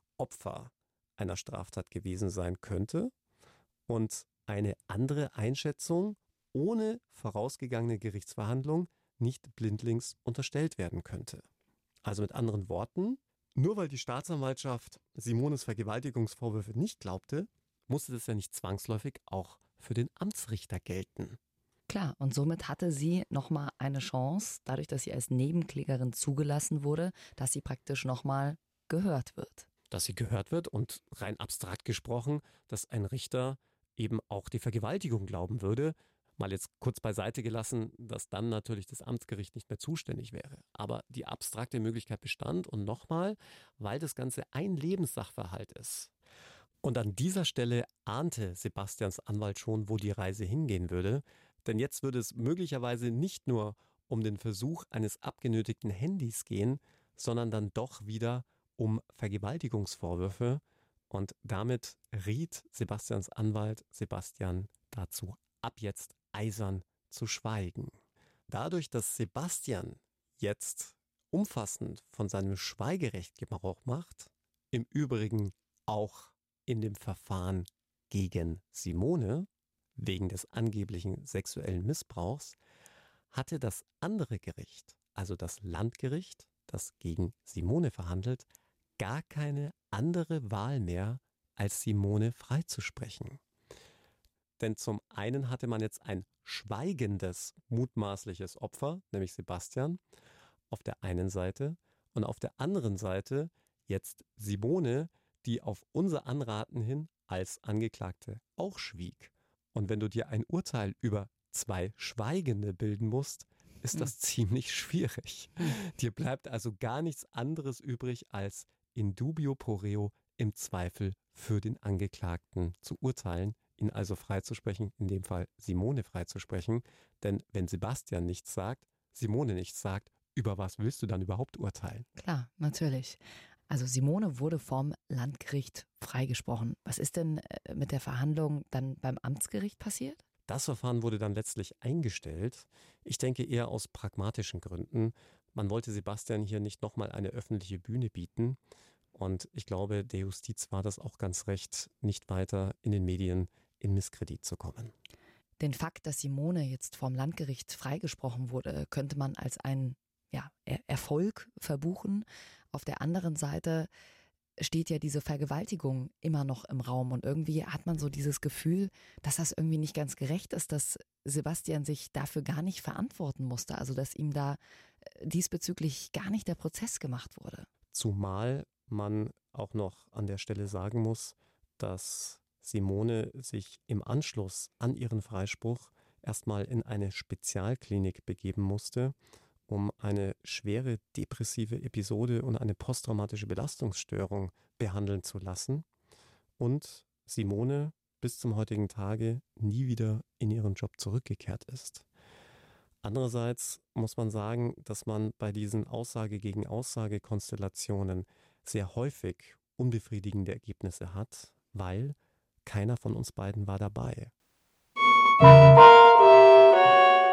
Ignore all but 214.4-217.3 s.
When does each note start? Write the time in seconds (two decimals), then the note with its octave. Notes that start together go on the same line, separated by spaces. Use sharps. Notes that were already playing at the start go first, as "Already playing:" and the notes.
214.98 C#6
215.40 E2 C#3 A#4 E5 B5
215.77 A#4 F5 A#5 C6
216.17 G4 E5
216.73 F#4 C#5